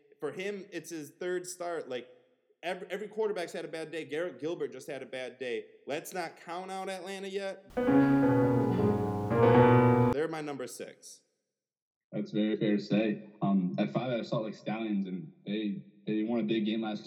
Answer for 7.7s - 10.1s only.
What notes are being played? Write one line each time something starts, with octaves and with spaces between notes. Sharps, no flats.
B3
C#3 C#4
B2 B3
A#2 A#3
G#3
F#3
G#2 G#3
A#2 A#3
B2 B3
B2 B3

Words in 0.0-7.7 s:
For him, it's his third start. Like every, every quarterback's had a bad day. Garrett Gilbert just had a bad day. Let's not count out Atlanta yet.